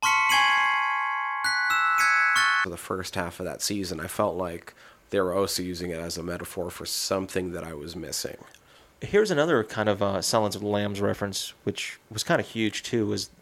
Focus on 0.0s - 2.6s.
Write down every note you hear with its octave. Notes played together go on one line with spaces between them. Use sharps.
A5 C6 C#6 F6 B6 C#7
G#5 C#6 G#6 C7 D#7 F#7
F#6 B6
E6 E7
F#6 G#6 B6 C#7 D#7
C#6 F6 F#6 A6 G7